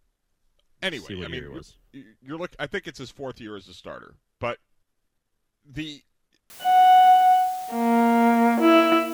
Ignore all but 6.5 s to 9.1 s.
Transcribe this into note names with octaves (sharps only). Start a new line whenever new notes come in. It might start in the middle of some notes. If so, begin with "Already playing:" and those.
F#5
A#3
E4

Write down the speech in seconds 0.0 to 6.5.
Anyway, I mean, you're, you're look. I think it's his fourth year as a starter, but the